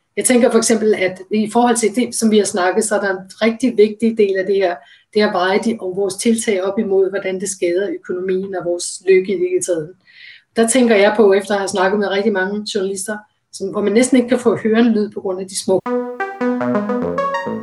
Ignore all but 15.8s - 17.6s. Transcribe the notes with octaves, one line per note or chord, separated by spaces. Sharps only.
B3
G4
B3
B2
G#3
B3
F2
C#5
A#5
A1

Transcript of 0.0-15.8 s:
Jeg tænker for eksempel, at i forhold til det, som vi har snakket, så er der en rigtig vigtig del af det her, det er at veje de, og vores tiltag op imod, hvordan det skader økonomien og vores lykke i det. Der tænker jeg på, efter at have snakket med rigtig mange journalister, som, hvor man næsten ikke kan få høre en lyd på grund af de små